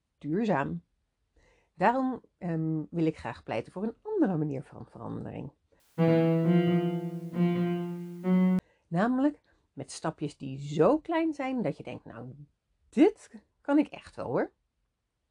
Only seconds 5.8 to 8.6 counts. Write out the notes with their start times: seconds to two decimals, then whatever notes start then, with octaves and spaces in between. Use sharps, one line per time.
5.98 E3
6.43 F3
7.33 F3
8.24 F#3